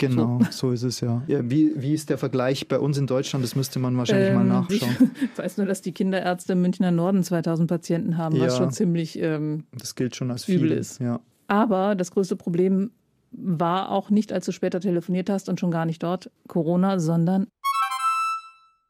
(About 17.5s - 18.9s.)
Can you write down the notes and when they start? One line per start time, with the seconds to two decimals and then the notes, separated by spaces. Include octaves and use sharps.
17.64 C#6
17.73 E6
17.82 G5
17.90 C6
17.99 E6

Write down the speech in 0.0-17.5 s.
Genau, so, so ist es ja. ja. wie, wie ist der Vergleich bei uns in Deutschland? Das müsste man wahrscheinlich ähm, mal nachschauen. Ich weiß nur, dass die Kinderärzte im Münchner Norden 2000 Patienten haben, was schon ziemlich ähm, das gilt schon als übel viel. ist. Ja. Aber das größte Problem war auch nicht, als du später telefoniert hast und schon gar nicht dort Corona, sondern